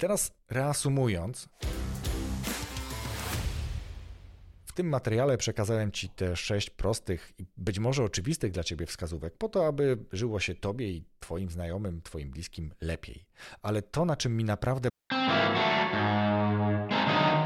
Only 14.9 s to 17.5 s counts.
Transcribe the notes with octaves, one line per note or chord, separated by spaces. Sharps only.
C4
G#2 E3 F3 A#3 E4
F#3 A3 F#4
G#2
G#3 C4 D#4 A4
D3 D#3 F#3 D#5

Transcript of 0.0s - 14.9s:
teraz reasumując, w tym materiale przekazałem Ci te sześć prostych i być może oczywistych dla Ciebie wskazówek, po to, aby żyło się Tobie i Twoim znajomym, Twoim bliskim lepiej. Ale to, na czym mi naprawdę